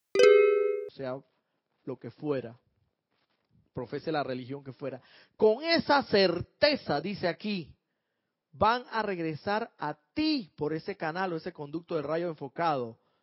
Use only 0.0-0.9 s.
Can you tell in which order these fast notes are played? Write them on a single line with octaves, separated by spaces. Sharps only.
G4 B4 G#4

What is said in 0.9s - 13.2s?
sea lo que fuera, profese la religión que fuera, con esa certeza, dice aquí, van a regresar a ti por ese canal o ese conducto del rayo enfocado